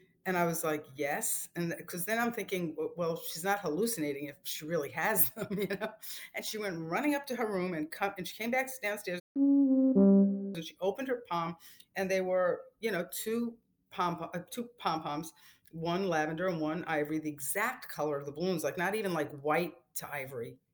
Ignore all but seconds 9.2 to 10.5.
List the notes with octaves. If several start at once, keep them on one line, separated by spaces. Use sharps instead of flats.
C#4
C4
G3